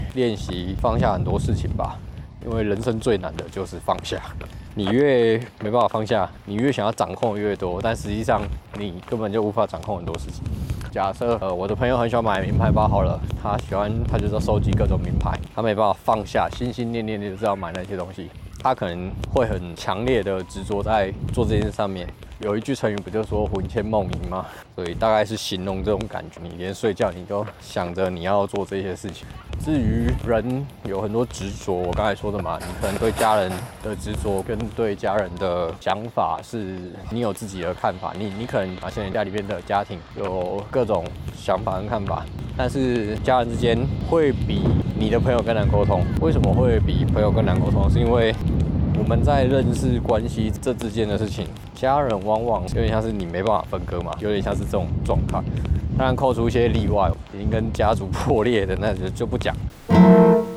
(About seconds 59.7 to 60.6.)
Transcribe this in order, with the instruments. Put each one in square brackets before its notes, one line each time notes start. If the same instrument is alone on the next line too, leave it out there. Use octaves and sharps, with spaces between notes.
[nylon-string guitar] F3 F#3 E4 [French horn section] A3 A#4